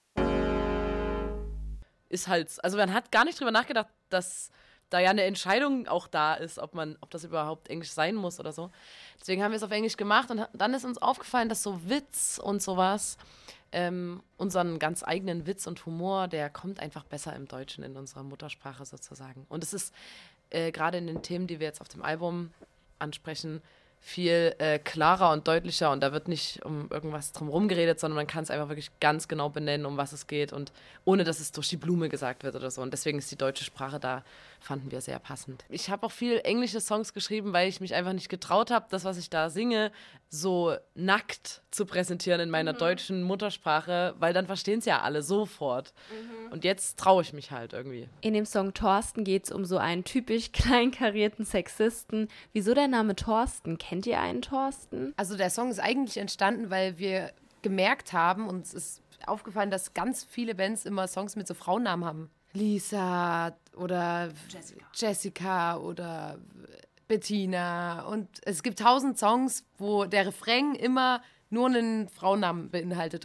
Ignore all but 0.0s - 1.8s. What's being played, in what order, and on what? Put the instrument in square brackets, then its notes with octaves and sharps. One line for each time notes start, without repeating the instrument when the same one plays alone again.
[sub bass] G#1 [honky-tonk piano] D#2 [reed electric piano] F#3 C#4 F#4 [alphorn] G#3